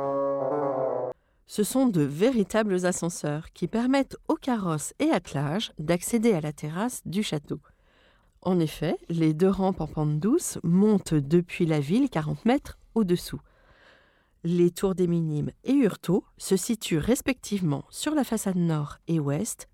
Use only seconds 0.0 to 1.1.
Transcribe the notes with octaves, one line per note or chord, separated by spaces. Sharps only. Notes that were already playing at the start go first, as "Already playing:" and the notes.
Already playing: C#3
C3
D3
C#3
C3
B2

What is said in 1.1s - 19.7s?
Ce sont de véritables ascenseurs qui permettent aux carrosses et attelages d'accéder à la terrasse du château. En effet, les deux rampes en pente douce montent depuis la ville 40 mètres au-dessous. Les tours des Minimes et Hurto se situent respectivement sur la façade nord et ouest